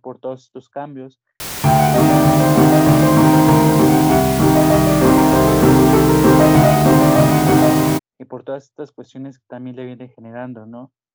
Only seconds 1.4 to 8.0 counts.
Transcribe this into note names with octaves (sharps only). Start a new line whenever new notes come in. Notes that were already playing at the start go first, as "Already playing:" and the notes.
D2 G5
F#5
C3 D#3 D#5
D5
D2 D5
C5
C3 D#3 F#5
D#5
D2 D5
C5
C3 D#3 A#4
C5
D2 A#4
C5
C3 D#3
F#5
C2 F#5
C3 D#3
D#5
C2 D#5
D5
C3 D#3 C5
A#4
C2 C5
A4
C3 D#3 A4
G4
C2 A4
A#4
C3 D#3 C5
D#5
D2 F#5
D#5
F#5
C3 D#3 C5
D5
D2 D#5
F#5
C3 D#3 F#5
D#5